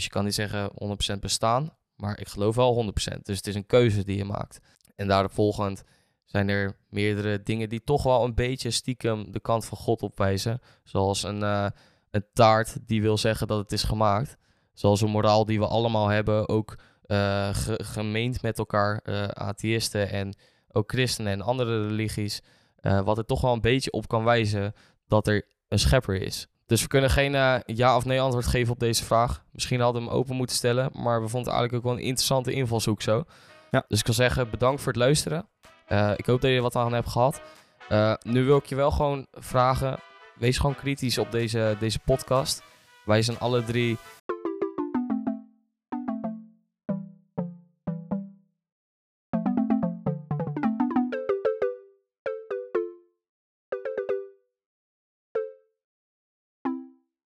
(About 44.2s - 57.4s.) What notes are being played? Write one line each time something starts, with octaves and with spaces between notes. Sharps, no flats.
F4 A4
E4 G4
E4 G4
D4 F4
B3 D4
A3 C4
A3 C4
B3 D4
A3 C4
F3 A3
E3 G3
D3 F3
E3 G3
E3 G3
F3 A3
G3 B3
A3 C4
A3 C4
F3 A3
D3 F3
D3
E3
D3
D4
A3 C4
B3 D4
E4
B3 D4
A4 C5
G4 B4
A4 C5
G4 B4
A4 C5
G4 B4
F4 A4
G4 B4
A4 C5
G4 B4
G4 B4
A4 C5
C4 E4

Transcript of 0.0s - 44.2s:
je kan niet zeggen 100% bestaan, maar ik geloof wel 100%. Dus het is een keuze die je maakt. En daarop volgend zijn er meerdere dingen die toch wel een beetje stiekem de kant van God opwijzen. Zoals een, uh, een taart die wil zeggen dat het is gemaakt. Zoals een moraal die we allemaal hebben, ook uh, ge gemeend met elkaar, uh, atheïsten en ook christenen en andere religies. wat er toch wel een beetje op kan wijzen dat er een schepper is. Dus we kunnen geen uh, ja of nee antwoord geven op deze vraag. Misschien hadden we hem open moeten stellen, maar we vonden het eigenlijk ook wel een interessante invalshoek zo. Ja. Dus ik wil zeggen, bedankt voor het luisteren. Uh, ik hoop dat je er wat aan hebt gehad. Nu wil ik je wel gewoon vragen, wees gewoon kritisch op deze, deze podcast. Wij zijn alle drie